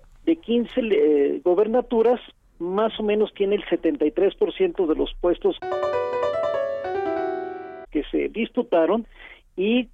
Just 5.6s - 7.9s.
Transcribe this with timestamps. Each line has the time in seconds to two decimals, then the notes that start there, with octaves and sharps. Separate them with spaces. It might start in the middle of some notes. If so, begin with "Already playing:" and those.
5.62 F#4
5.72 D5
5.83 D5
5.93 B4
6.13 B4
6.23 D5
6.33 E5
6.43 D5
6.54 C#5
6.84 F#4
6.95 G4
7.06 E4
7.16 F#4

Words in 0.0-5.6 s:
de 15 eh, gobernaturas, más o menos tiene el 73% de los puestos